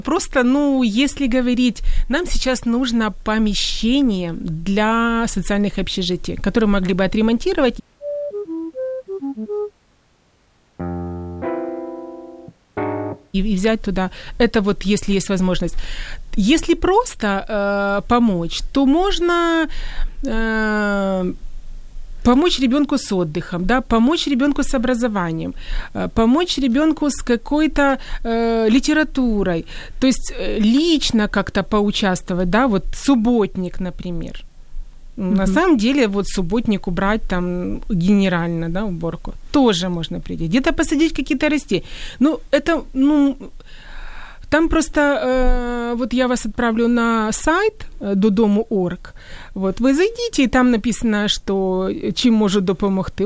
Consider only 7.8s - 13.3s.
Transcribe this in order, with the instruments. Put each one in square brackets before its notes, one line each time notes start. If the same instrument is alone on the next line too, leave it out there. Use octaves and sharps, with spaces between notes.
[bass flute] D5
G#4
E4
C5
G4
C#4
A3
G#4
[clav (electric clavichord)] F2
C4 E4 F4 B4
G#2 G#3 D4 D#4 F#4